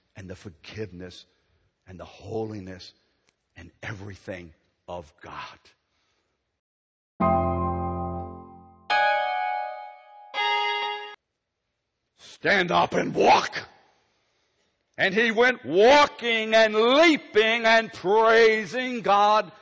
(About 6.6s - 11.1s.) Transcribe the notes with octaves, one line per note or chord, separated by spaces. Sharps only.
F1 E5 G5 C6 D#6
D5 D#5 F#5 G#5
G#4 A#5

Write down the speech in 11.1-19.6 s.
Stand up and walk. And he went walking and leaping and praising God.